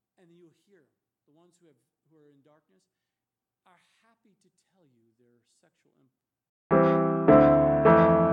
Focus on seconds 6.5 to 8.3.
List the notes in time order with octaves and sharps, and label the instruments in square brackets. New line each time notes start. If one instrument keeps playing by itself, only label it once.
[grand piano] E3 G3 C4
D2 D3 A3 C4 E4
F2 E3 A3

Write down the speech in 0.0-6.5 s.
And then you'll hear the ones who, have, who are in darkness are happy to tell you their sexual imp-